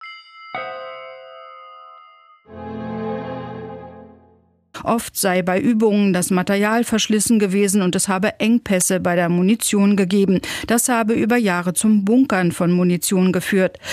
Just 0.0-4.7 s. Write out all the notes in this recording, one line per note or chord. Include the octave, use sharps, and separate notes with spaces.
E6 C7 F#7
C5 E5 F#5 D#6
F2 B2 A3 C4 G#4